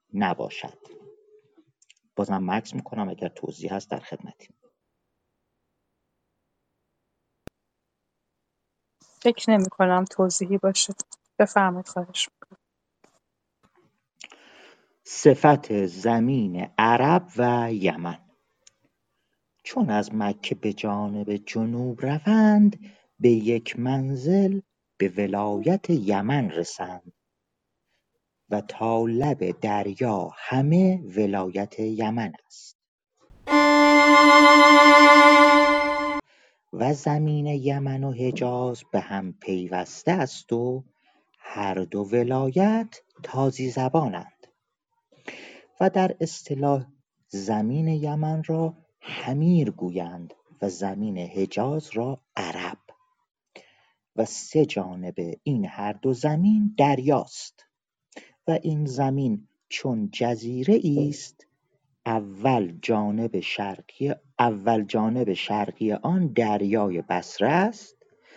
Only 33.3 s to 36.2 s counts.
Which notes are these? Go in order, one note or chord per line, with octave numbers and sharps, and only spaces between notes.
D4 C6